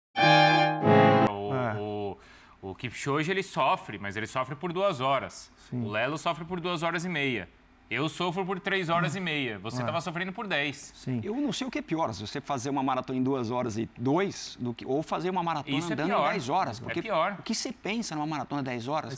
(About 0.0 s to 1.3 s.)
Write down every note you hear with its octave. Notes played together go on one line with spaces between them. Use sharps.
D#3 F4 D5 G5 G#5 A6
A2 C#3 E3 G#3 C4 E4